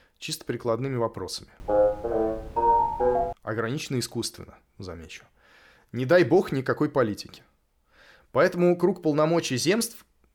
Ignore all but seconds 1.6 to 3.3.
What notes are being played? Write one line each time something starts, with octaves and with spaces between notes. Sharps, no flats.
G#2 G#5
A#2
A2
A#2 A#5
A#5
A5
B2 G#5
F5